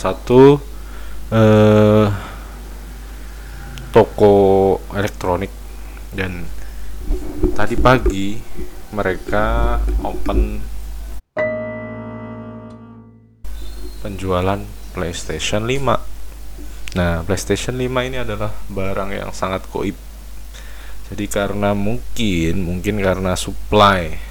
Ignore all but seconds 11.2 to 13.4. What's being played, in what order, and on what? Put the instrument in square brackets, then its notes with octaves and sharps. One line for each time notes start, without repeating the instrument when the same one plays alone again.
[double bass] A1 A#3 [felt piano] D#5 B6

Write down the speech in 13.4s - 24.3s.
penjualan PlayStation 5 nah PlayStation 5 ini adalah barang yang sangat koib jadi karena mungkin mungkin karena supply